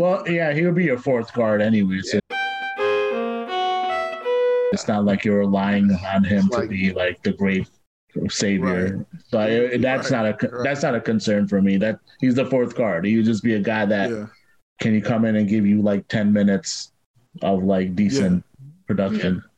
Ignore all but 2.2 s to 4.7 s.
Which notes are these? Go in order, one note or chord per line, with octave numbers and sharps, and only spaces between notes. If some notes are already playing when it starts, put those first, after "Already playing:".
G5
G#4 C5
A#3
F#4
E5
B4